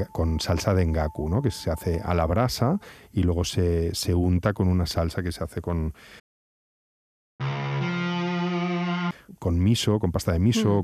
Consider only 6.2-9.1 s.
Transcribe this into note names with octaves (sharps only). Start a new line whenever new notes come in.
C#2
F3